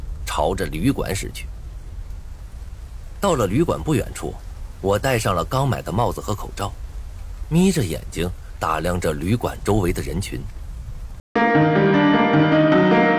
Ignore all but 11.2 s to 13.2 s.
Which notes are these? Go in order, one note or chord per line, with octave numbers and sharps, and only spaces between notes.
A#3
D#3
G3
D4
A#3
D#3
D#4
F#3
A#3